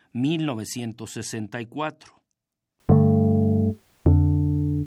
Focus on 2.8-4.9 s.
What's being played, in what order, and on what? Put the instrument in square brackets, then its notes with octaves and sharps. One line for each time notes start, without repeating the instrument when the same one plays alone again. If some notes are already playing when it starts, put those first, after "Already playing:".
[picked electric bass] G2 A3 [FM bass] D3
[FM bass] F2 [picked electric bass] D3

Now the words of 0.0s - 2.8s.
1964.